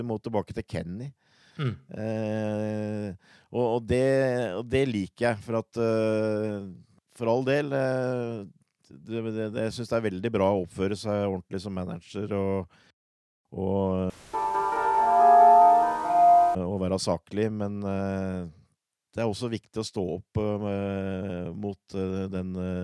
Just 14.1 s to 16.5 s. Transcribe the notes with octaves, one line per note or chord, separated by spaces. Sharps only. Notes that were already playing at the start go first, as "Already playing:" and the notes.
G3 A4
G3
G3 A4 A#4
A#3
A#3 G#4
A#3 A4
D#4 A#4
D#4 B4
F3 F4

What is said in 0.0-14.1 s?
må tilbake til Kenny. Mm. Eh, og, og, det, og, det, liker jeg, for at uh, For all del uh, det, det, det, Jeg syns det er veldig bra å oppføre seg ordentlig som manager og, og,